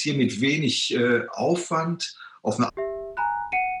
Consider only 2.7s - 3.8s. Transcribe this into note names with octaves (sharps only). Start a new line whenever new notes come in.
G4 E5
G#5 A#5 B5 F#6
F#5 C#7 D#7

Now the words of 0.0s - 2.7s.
hier mit wenig äh, Aufwand auf eine